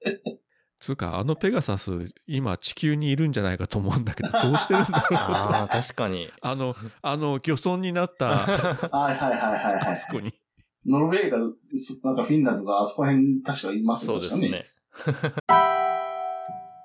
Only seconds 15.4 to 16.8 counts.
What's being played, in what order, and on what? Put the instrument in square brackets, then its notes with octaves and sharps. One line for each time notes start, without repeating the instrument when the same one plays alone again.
[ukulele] G4 B5 [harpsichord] E5 G5 [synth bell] F#5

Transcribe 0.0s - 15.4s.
つうか、あのペガサス、今地球にいるんじゃないかと思うんだけど、どうしてるんだろうああ、確かに。あの、あの、漁村になった、 はいはいはいはいはあそこい。に。ノルウェーが、すなんかフィンランドとかあそこら辺に確かいますよそうですね。